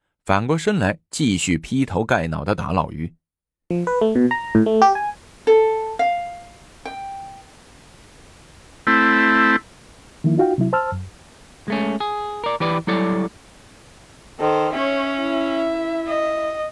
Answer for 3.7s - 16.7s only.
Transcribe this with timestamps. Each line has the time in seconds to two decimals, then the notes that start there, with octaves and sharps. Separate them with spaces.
3.71 F3
3.87 B4
4.01 A3
4.15 B2
4.31 A#5
4.55 A2
4.66 A3
4.82 G4
4.95 G#5
5.47 A4
5.99 F5
6.85 G5
8.87 A3 C4 E4
10.24 D#3 F3 A#3 E4
10.38 D#4 F4 F#4 F5 G5
10.58 C3 F#3 E4
10.73 C5 A5 E6 F6
10.92 F#2
11.68 G#3 A3 C#4
12.00 G#4
12.44 A#4 D5
12.60 E3 G4 B4 D5
12.87 F#3 G3 E4 A4 C#5 D5
14.39 D#3 A4 C5
14.73 C#4 C#5 E5
15.20 E4 E5
16.08 D#5